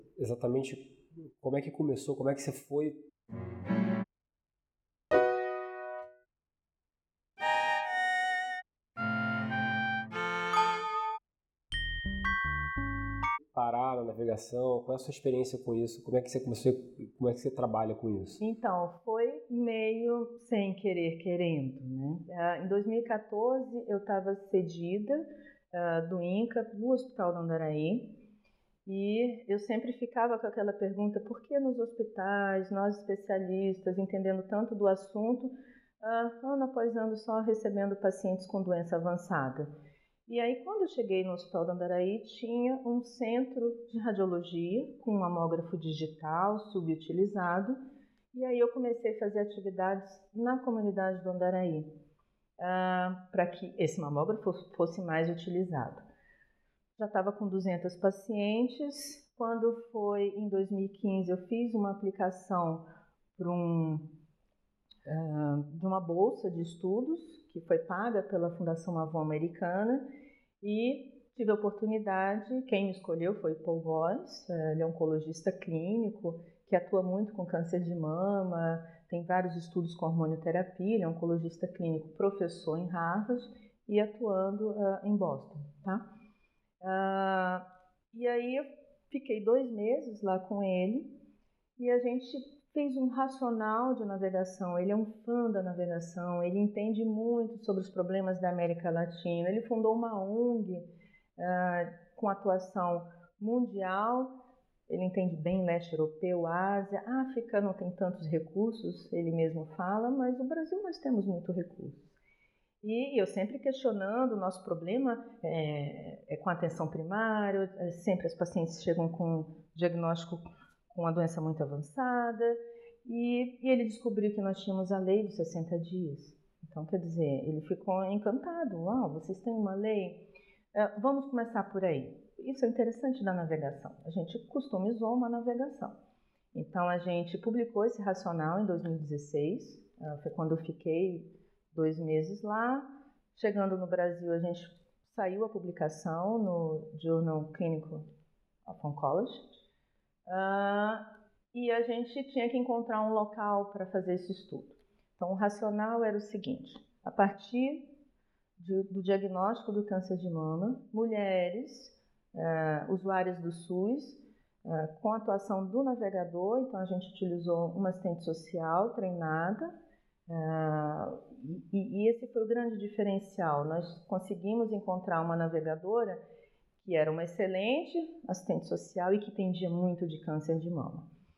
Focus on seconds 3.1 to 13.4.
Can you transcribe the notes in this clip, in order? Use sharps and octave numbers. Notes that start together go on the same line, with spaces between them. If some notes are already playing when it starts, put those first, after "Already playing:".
F#2 A#2
A#2 F#3 G3 A3 C#4 E4
F#4 B4 D#5
D#5 G5 G#5 A#5
F#5 A#6
A2 C3 F5
G5
F3 A4
A5 D#6
E1 A#6 G7
D#1 C2 G3
C#6 G6 B6
D2
G#1 G#2 C#4
A#5 D6 C#7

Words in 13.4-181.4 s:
parar na navegação? Qual é a sua experiência com isso? Como é que você começou? Como é que você trabalha com isso? Então, foi meio sem querer querendo, né? Ah, em 2014 eu estava cedida uh, do INCA no Hospital do Andaraí. E eu sempre ficava com aquela pergunta: por que nos hospitais, nós especialistas, entendendo tanto do assunto, uh, ano após ano só recebendo pacientes com doença avançada? E aí, quando eu cheguei no Hospital do Andaraí, tinha um centro de radiologia com um mamógrafo digital subutilizado. E aí eu comecei a fazer atividades na comunidade do Andaraí uh, para que esse mamógrafo fosse mais utilizado. Já estava com 200 pacientes. Quando foi em 2015, eu fiz uma aplicação para um, de uma bolsa de estudos que foi paga pela Fundação Avon Americana e tive a oportunidade, quem me escolheu foi Paul Voss, ele é oncologista clínico que atua muito com câncer de mama, tem vários estudos com hormonioterapia, ele é oncologista clínico, professor em Harvard e atuando uh, em Boston, tá? Uh, e aí eu fiquei dois meses lá com ele e a gente fez um racional de navegação. Ele é um fã da navegação, ele entende muito sobre os problemas da América Latina. Ele fundou uma ONG uh, ah, com atuação mundial ele entende bem leste europeu, Ásia, África não tem tantos recursos, ele mesmo fala, mas no Brasil nós temos muito recurso. E eu sempre questionando, o nosso problema é, é com atenção primária, é, sempre as pacientes chegam com diagnóstico com uma doença muito avançada, e, e ele descobriu que nós tínhamos a lei dos 60 dias. Então, quer dizer, ele ficou encantado. Uau, vocês têm uma lei? Uh, vamos começar por aí isso é interessante da navegação. A gente customizou uma navegação. Então a gente publicou esse racional em 2016, ah, foi quando eu fiquei dois meses lá. Chegando no Brasil, a gente saiu a publicação no Journal Clinical of Oncology. Uh, e a gente tinha que encontrar um local para fazer esse estudo. Então, o racional era o seguinte: a partir de, do diagnóstico do câncer de mama, mulheres uh, usuárias do SUS, uh, com a atuação do navegador, então a gente utilizou uma assistente social treinada e, e, esse foi o grande diferencial. Nós conseguimos encontrar uma navegadora que era uma excelente assistente social e que tendia muito de câncer de mama.